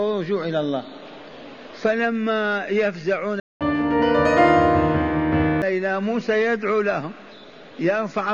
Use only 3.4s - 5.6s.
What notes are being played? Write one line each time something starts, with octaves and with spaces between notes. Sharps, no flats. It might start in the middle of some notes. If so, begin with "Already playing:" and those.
D#2 D4 D5
A#3
A#4
A#3 B4
D#2 D5
D#5
D#3 F4 F5
D#2
D#2
D#2
D#3
D#2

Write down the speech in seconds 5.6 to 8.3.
إلى موسى يدعو لهم يرفع